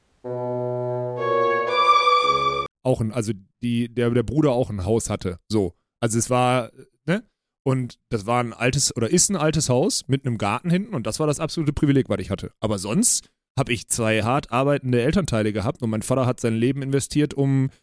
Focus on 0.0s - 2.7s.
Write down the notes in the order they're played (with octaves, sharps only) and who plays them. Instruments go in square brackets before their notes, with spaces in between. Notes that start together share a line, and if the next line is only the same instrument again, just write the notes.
[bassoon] B2
[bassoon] A#2 [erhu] C#5
[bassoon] B4 [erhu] D6
[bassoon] C#2